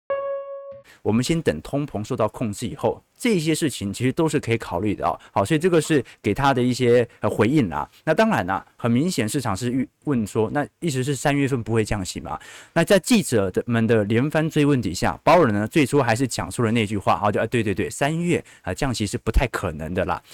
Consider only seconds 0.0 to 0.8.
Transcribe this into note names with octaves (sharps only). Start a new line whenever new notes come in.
C#5